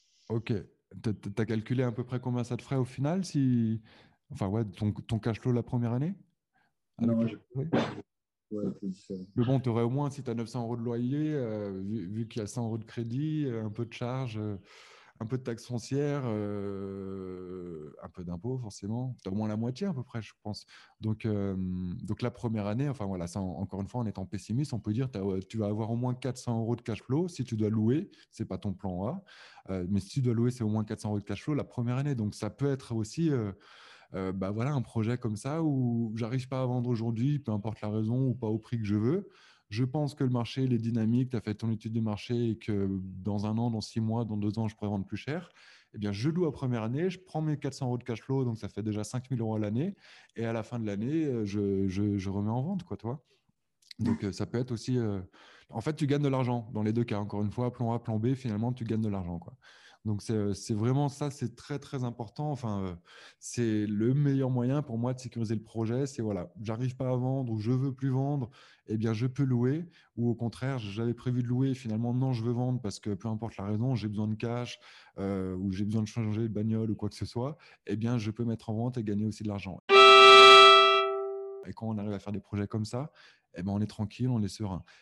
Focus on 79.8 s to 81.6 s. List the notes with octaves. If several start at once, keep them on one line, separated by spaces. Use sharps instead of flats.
G4 E5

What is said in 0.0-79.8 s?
Ok. Tu as calculé à peu près combien ça te ferait au final si... Enfin, ouais, ton, ton cash flow la première année? Non, mais bon, tu aurais au moins, si tu as 900 euros de loyer, euh, vu, qu'il y a 100 euros de crédit, euh, un peu de charge, euh, un peu de taxes foncières, un peu d'impôts forcément. Tu as au moins la moitié à peu près, je pense. Donc, donc la première année, enfin voilà, ça, encore une fois, en étant pessimiste, on peut dire que tu vas avoir au moins 400 euros de cash flow. Si tu dois louer, c'est pas ton plan A. mais si tu dois louer, c'est au moins 400 euros de cash flow la première année. Donc ça peut être aussi euh, bah voilà, un projet comme ça où j'arrive pas à vendre aujourd'hui, peu importe la raison, ou pas au prix que je veux. Je pense que le marché, est dynamique, tu as fait ton étude de marché et que dans un an, dans six mois, dans deux ans, je pourrais vendre plus cher. Eh bien, je loue à première année, je prends mes 400 euros de cash flow, donc ça fait déjà 5000 euros à l'année. Et à la fin de l'année, euh, je, je, remets en vente, quoi, toi. Donc, ça peut être aussi. En fait, tu gagnes de l'argent dans les deux cas. Encore une fois, plan A, plan B, finalement, tu gagnes de l'argent. Donc, c'est vraiment ça, c'est très, très important. Enfin, c'est le meilleur moyen pour moi de sécuriser le projet. C'est voilà, j'arrive pas à vendre ou je veux plus vendre, eh bien, je peux louer. Ou au contraire, j'avais prévu de louer, finalement, non, je veux vendre parce que peu importe la raison, j'ai besoin de cash euh, ou j'ai besoin de changer de bagnole ou quoi que ce soit, eh bien, je peux mettre en vente et gagner aussi de l'argent.